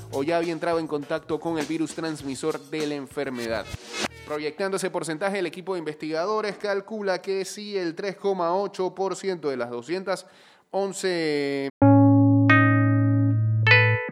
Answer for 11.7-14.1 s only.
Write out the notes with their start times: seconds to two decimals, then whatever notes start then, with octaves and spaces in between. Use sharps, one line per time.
11.82 A2 C#4
12.50 D#4
13.67 A4 B4